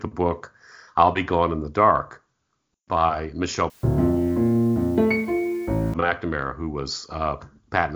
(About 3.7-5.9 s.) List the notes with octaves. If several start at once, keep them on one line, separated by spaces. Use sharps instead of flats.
D1
F2
A#2
F2
A3
C#7
F4
A1